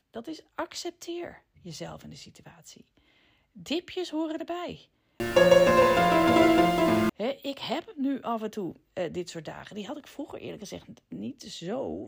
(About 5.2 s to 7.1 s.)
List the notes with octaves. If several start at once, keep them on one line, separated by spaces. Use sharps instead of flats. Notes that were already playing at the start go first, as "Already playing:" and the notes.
Already playing: A#2
F3 C#5
C#5
A#2 C5
C5
B4
F3 F4
E4
A#2 F4
E4
F4
F3 F4
E4
A2